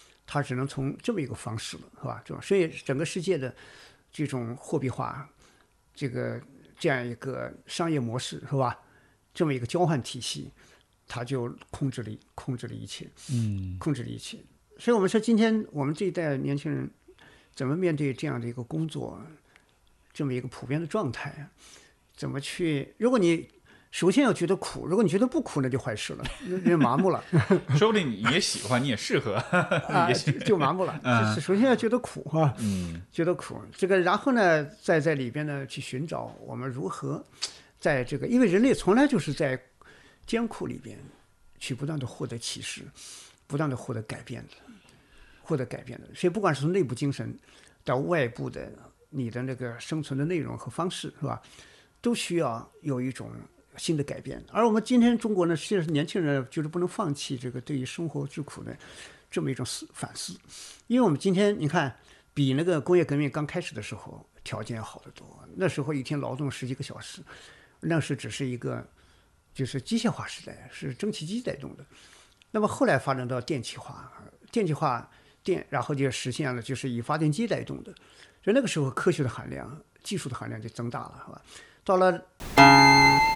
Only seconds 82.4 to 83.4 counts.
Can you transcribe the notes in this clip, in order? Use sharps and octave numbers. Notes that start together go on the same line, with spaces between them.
C#3 A5 C7